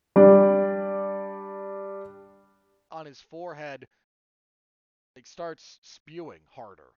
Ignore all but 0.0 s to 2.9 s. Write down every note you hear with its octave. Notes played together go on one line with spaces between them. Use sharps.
G3 D4 D5